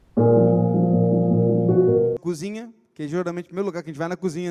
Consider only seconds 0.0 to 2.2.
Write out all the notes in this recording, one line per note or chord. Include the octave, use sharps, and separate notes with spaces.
A#2 G#4
F3
A#2
F3
A#2
F3
A#2
F3
B2 F#4
B2 A#4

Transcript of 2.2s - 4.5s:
cozinha, que é geralmente o primeiro lugar que a gente vai na cozinha,